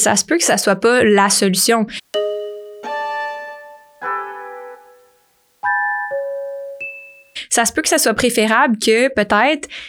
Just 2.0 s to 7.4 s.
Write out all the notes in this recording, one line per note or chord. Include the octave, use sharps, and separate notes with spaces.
G#4 D#5 F#7
D5 A5
G4 A4 B4 G#5
G#5 B5 G6 A6
C#5
E7